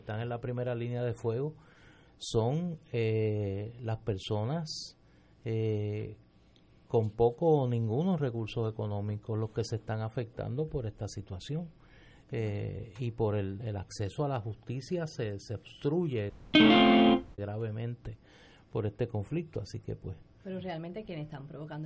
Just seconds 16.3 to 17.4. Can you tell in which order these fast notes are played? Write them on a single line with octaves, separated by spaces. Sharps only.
D#4 A3 C#4 F4 C4